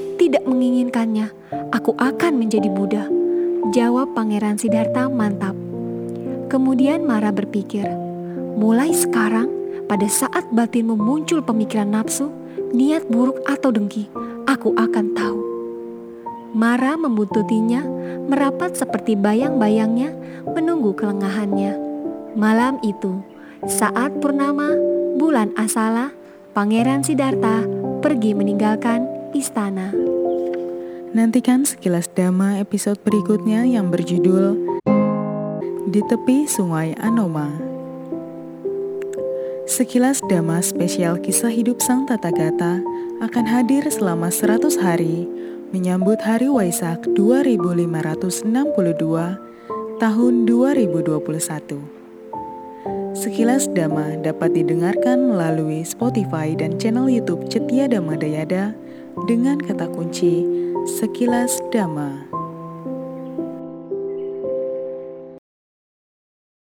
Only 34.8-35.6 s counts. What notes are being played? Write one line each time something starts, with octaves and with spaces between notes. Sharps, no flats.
D#3 G#3 C4 C5